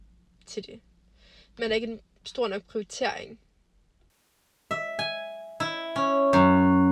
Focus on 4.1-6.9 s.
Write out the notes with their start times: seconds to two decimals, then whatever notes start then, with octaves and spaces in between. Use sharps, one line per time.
4.71 E5
4.99 G#5
5.60 E4
5.96 C#4
6.33 F#2